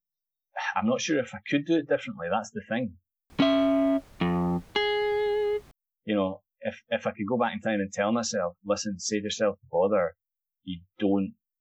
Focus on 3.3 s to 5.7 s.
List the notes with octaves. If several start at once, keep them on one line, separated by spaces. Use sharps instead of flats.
C#4 E5
F2
G#4